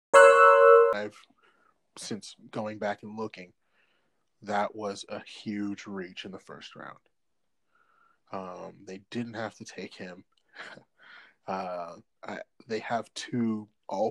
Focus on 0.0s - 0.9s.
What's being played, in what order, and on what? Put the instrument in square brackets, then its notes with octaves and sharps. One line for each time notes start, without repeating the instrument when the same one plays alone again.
[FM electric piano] A#4 C#5 C6 E6 F#6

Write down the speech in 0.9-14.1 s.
I've since going back and looking, that was a huge reach in the first round. Um, they didn't have to take him. Uh, I, they have two all